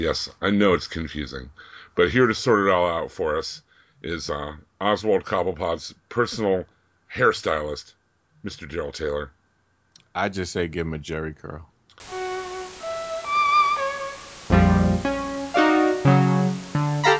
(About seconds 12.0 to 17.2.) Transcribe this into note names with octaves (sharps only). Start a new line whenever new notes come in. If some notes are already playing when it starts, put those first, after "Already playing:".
F#4
E5
D6
C#5
A#1 F2 F3 G3
C#4
D#4 F#4 D5 F5
C#3 F#3
D3
G4 A4 F5 A#5 B5